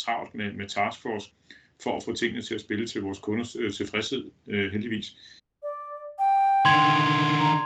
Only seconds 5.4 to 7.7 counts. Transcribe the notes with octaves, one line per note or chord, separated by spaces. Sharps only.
D5
G5
D3 D#3 C6 G#6 F7
A#5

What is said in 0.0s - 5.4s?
travlt med, med taskforce for at få tingene til at spille til vores kunders øh, tilfredshed, øh, heldigvis.